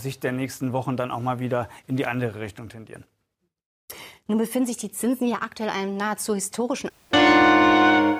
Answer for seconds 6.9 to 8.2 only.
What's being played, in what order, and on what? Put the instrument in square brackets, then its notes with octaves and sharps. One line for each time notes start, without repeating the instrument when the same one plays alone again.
[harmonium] G#2 A#4 C#5 [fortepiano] D4 [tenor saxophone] F4 [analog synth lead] F#5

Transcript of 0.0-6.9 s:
Sicht der nächsten Wochen dann auch mal wieder in die andere Richtung tendieren. Nun befinden sich die Zinsen ja aktuell einem nahezu historischen